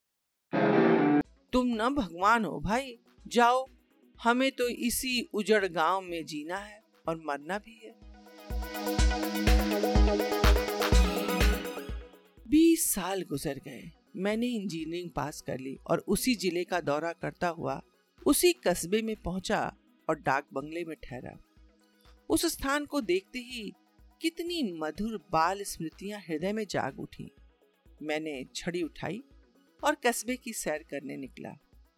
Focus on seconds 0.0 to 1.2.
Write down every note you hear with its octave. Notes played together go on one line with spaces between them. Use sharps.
C#3 E3 G#3 C4 C#4
E3 A#3 G4
D3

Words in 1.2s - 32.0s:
तुम न भगवान हो भाई, जाओ, हमें तो इसी उजड़ गाँव में जीना है और मरना भी है। बीस साल गुजर गए, मैंने इंजीनियरिंग पास कर ली और उसी ज़िले का दौरा करता हुआ उसी कस्बे में पहुँचा और डाक बंगले में ठहरा। उस स्थान को देखते ही कितनी मधुर बाल स्मृतियाँ हृदय में जाग उठी। मैंने छड़ी उठाई और कस्बे की सैर करने निकला।